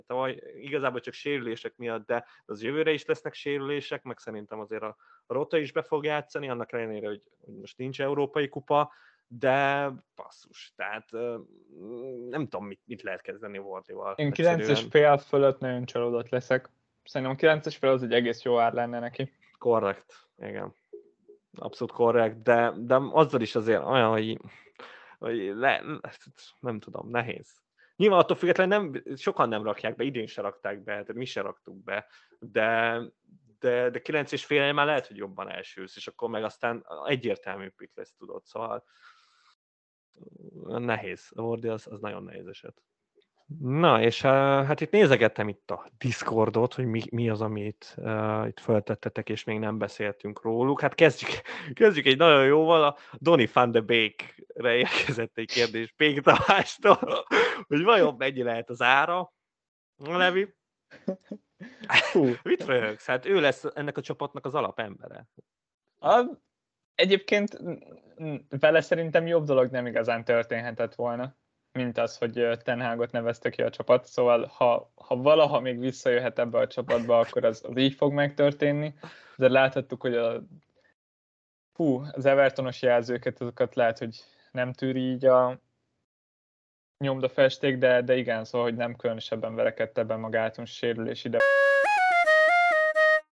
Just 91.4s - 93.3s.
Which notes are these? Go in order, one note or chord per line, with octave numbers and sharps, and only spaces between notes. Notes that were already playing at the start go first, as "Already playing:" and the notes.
Already playing: C#5
G#5
F#5
F5
D#5
F5
D#5
D#5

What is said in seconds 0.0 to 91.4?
tavaly igazából csak sérülések miatt, de az jövőre is lesznek sérülések, meg szerintem azért a, Rota is be fog játszani, annak ellenére, hogy, most nincs európai kupa, de passzus, tehát nem tudom, mit, mit lehet kezdeni Wardival. Én 9-es fél fölött nagyon csalódott leszek. Szerintem a 9-es fel az egy egész jó ár lenne neki. Korrekt, igen. Abszolút korrekt, de, de azzal is azért olyan, hogy, hogy le, nem tudom, nehéz. Nyilván attól függetlenül nem, sokan nem rakják be, idén se rakták be, tehát mi se raktuk be, de, de, de 9 és fél már lehet, hogy jobban elsősz, és akkor meg aztán egyértelmű pick lesz, tudod, szóval nehéz. A Wardy az, az nagyon nehéz eset. Na, és uh, hát itt nézegettem itt a Discordot, hogy mi, mi az, amit uh, itt feltettetek, és még nem beszéltünk róluk. Hát kezdjük, kezdjük egy nagyon jóval. A Donny van de Beek-re érkezett egy kérdés Pék Tamástól, hogy vajon mennyi lehet az ára, Levi? Hú. Mit röhögsz? Hát ő lesz ennek a csapatnak az alapembere. A, egyébként vele szerintem jobb dolog nem igazán történhetett volna mint az, hogy Tenhágot nevezte ki a csapat, szóval ha, ha valaha még visszajöhet ebbe a csapatba, akkor az, az így fog megtörténni, de láthattuk, hogy a hú, az Evertonos jelzőket, azokat lehet, hogy nem tűri így a nyomda festék, de, de igen, szóval, hogy nem különösebben verekedte ebben magát, most sérülés ide